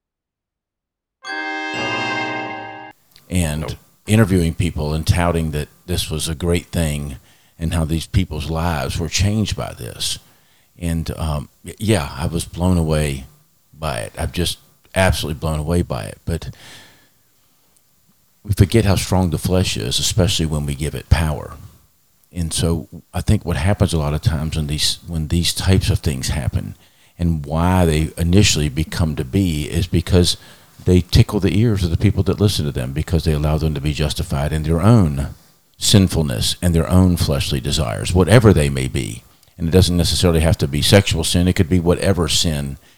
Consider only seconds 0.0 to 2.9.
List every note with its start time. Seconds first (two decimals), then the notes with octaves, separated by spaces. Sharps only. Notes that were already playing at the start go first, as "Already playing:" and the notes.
1.25 D#4 G4 C5 D6 G6 G#6
1.74 B1 A2 G#5 C7 F7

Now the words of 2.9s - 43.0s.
and interviewing people and touting that this was a great thing and how these people's lives were changed by this. And um, yeah, I was blown away by it. I'm just absolutely blown away by it. But we forget how strong the flesh is, especially when we give it power. And so I think what happens a lot of times when these when these types of things happen and why they initially become to be is because they tickle the ears of the people that listen to them because they allow them to be justified in their own sinfulness and their own fleshly desires, whatever they may be. And it doesn't necessarily have to be sexual sin, it could be whatever sin